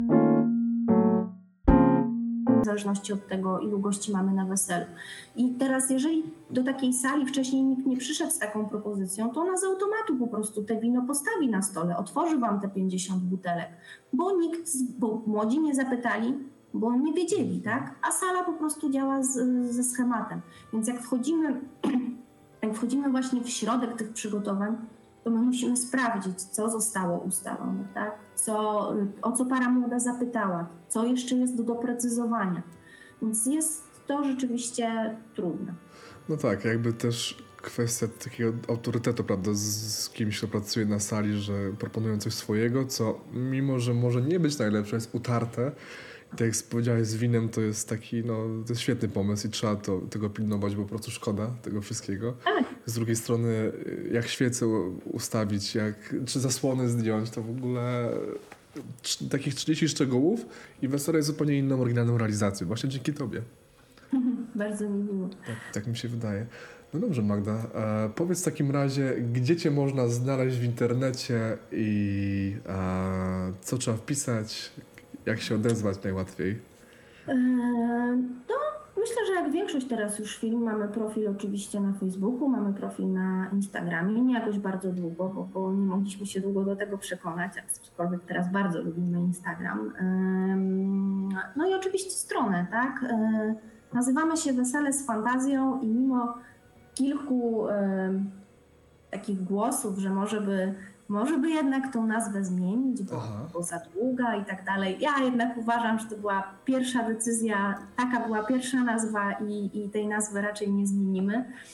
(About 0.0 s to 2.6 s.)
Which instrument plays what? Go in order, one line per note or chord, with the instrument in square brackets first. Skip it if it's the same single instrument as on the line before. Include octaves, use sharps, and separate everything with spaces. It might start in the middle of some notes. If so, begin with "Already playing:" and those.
Already playing: [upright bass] A#3
[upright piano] D#3 A3 C#4 F4
A2 F#3 A3
[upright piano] C#3 F3 C4 [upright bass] A#3
[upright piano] A#2 A3 C4